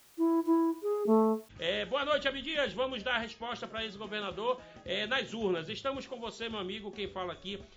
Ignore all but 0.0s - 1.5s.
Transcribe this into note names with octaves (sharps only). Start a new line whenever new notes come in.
E4
E4
G#4
A3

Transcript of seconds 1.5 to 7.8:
É, boa noite, Abidias. Vamos dar a resposta para ex-governador é, nas urnas. Estamos com você, meu amigo. Quem fala aqui